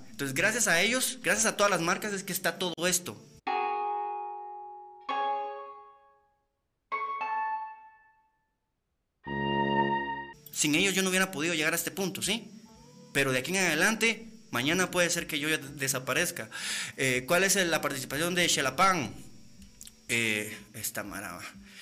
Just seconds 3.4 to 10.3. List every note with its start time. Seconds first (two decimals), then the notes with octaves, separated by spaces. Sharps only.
3.47 F#4 G#4 A#4
5.09 G#4 C#5 C#6
6.92 C#6
7.21 A5
9.27 C#2 A#5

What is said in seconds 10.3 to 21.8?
sin ellos yo no hubiera podido llegar a este punto, ¿sí? Pero de aquí en adelante, mañana puede ser que yo ya desaparezca. Eh, ¿Cuál es la participación de Xelapan? eh, esta maraba.